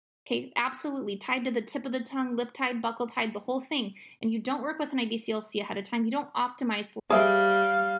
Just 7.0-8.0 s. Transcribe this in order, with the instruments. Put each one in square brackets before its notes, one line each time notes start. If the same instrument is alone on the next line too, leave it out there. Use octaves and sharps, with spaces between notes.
[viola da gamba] G3 [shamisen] G#4 C5 E5 [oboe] F5